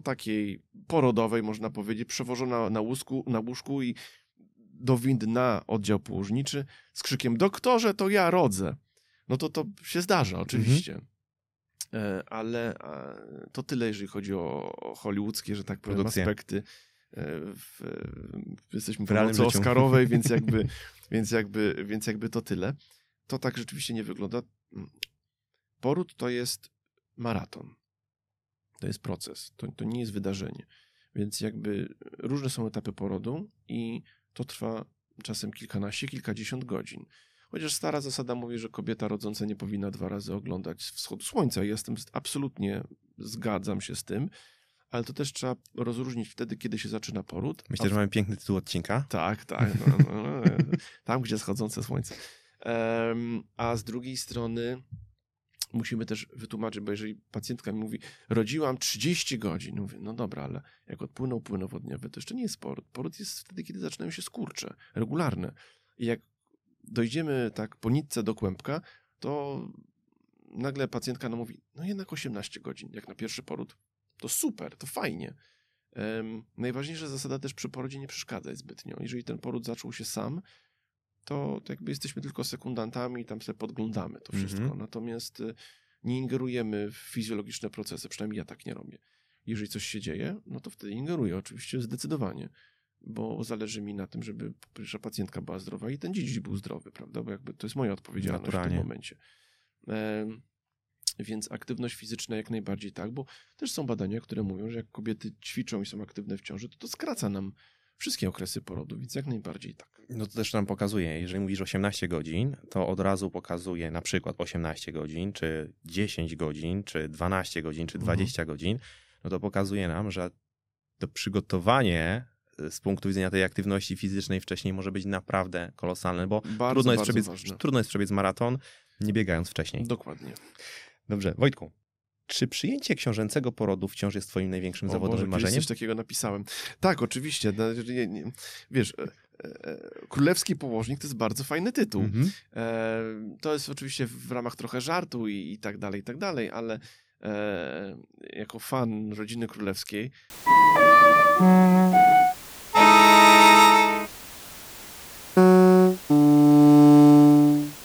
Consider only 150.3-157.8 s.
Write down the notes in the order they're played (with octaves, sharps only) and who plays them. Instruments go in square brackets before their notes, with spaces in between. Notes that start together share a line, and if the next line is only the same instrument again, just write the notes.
[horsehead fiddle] B5
D5
F#3
F#5
[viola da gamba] G#3 D#4 E4 [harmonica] A4 A#5
[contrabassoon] F#3
D3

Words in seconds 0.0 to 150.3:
takiej porodowej można powiedzieć, przewożona na łóżku, na łóżku i do windy na oddział położniczy z krzykiem doktorze, to ja rodzę. No to to się zdarza oczywiście. E, Ale a, to tyle, jeżeli chodzi o, o hollywoodzkie, że tak powiem, Produkcje. aspekty. E, W, w, jesteśmy w życiu. Oscarowej, więc jakby, więc, jakby, więc jakby to tyle. To tak rzeczywiście nie wygląda. Poród to jest maraton. To jest proces. To, to nie jest wydarzenie. Więc jakby różne są etapy porodu i to trwa czasem kilkanaście, kilkadziesiąt godzin. Chociaż stara zasada mówi, że kobieta rodząca nie powinna dwa razy oglądać wschodu słońca. Jestem absolutnie, zgadzam się z tym, ale to też trzeba rozróżnić wtedy, kiedy się zaczyna poród. Myślę, a że mamy piękny tytuł odcinka. tak, tak. No, no, no, tam, gdzie schodzące słońce. Em, a z drugiej strony musimy też wytłumaczyć, bo jeżeli pacjentka mi mówi, rodziłam 30 godzin, mówię, no dobra, ale jak odpłynął płynowodniowy, to jeszcze nie jest poród. Poród jest wtedy, kiedy zaczynają się skurcze, regularne. I jak dojdziemy tak po nitce do kłębka, to nagle pacjentka nam mówi, no jednak 18 godzin, jak na pierwszy poród. To super, to fajnie. Um, najważniejsza zasada też przy porodzie nie przeszkadzać zbytnio. Jeżeli ten poród zaczął się sam, to, to jakby jesteśmy tylko sekundantami i tam sobie podglądamy to wszystko. Mm -hmm. Natomiast y, nie ingerujemy w fizjologiczne procesy, przynajmniej ja tak nie robię. Jeżeli coś się dzieje, no to wtedy ingeruję oczywiście zdecydowanie, bo zależy mi na tym, żeby pierwsza pacjentka była zdrowa i ten dziedzic był zdrowy, prawda? Bo jakby to jest moja odpowiedzialność Naturalnie. w tym momencie. Więc aktywność fizyczna jak najbardziej tak, bo też są badania, które mówią, że jak kobiety ćwiczą i są aktywne w ciąży, to to skraca nam wszystkie okresy porodu, więc jak najbardziej tak. No to też nam pokazuje, jeżeli mówisz 18 godzin, to od razu pokazuje na przykład 18 godzin, czy 10 godzin, czy 12 godzin, czy 20 mhm. godzin, no to pokazuje nam, że to przygotowanie e, z punktu widzenia tej aktywności fizycznej wcześniej może być naprawdę kolosalne, bo bardzo, trudno, jest przebiec, trudno jest przebiec maraton, nie biegając wcześniej. Dokładnie. Dobrze, Wojtku, czy przyjęcie książęcego porodu wciąż jest twoim największym o zawodowym Boże, marzeniem? Coś takiego napisałem. Tak, oczywiście. No, wiesz, e, e, Królewski Położnik to jest bardzo fajny tytuł. Mhm. E, to jest oczywiście w ramach trochę żartu i, i tak dalej, i tak dalej, ale jako fan rodziny królewskiej